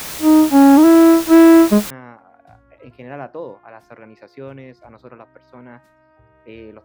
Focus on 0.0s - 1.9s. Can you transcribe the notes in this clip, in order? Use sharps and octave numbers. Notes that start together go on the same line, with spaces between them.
D#4
C#4
D#4
E4
E4
G#3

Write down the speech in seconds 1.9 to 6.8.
a, en general a todo, a las organizaciones, a nosotros las personas, los